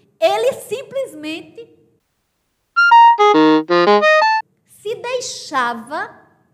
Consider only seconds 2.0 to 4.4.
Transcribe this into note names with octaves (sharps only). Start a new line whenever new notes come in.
F6
A#5
G#4
D#3
F3
G#3
D#5
A5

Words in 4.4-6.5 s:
se deixava,